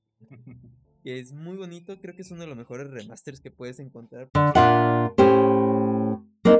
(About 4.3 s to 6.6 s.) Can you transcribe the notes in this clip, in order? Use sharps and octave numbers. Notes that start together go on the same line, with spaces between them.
D3
A#2 F#3 D4 F4 E5 F#5
A2 C#4 G4 C5
A#3 C4 D4 D#4